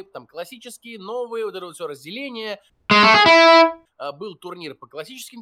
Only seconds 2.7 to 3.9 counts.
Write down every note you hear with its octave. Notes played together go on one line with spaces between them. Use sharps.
G#3
A3
G#4
E4